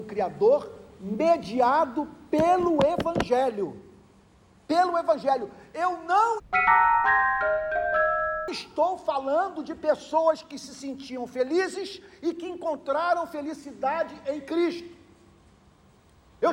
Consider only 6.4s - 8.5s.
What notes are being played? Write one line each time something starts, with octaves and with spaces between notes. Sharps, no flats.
F#5 E6 F6 B6 C#7 D#7
A5 A#5 D6 E6 F#6 A#6
G5 C6 G6 G#6 A#6
D#5 F6
F5 G6
D#5 E6 G#6